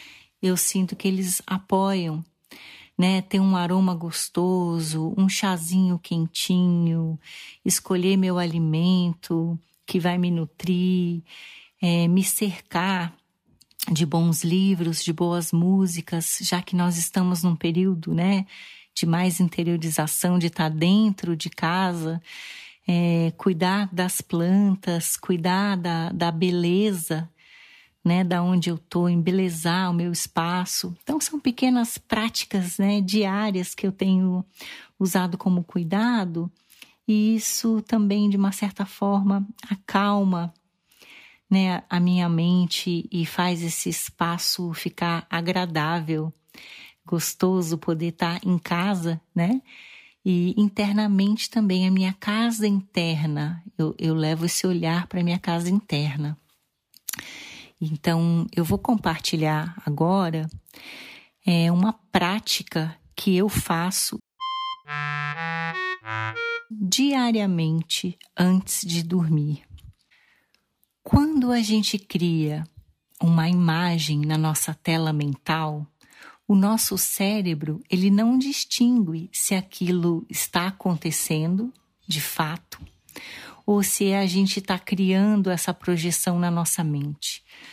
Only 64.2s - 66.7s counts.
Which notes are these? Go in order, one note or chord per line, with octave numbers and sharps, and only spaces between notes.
C6
D3
E3
F#4
A2
A#4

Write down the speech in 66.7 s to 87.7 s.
diariamente antes de dormir. Quando a gente cria uma imagem na nossa tela mental, o nosso cérebro ele não distingue se aquilo está acontecendo de fato ou se a gente está criando essa projeção na nossa mente.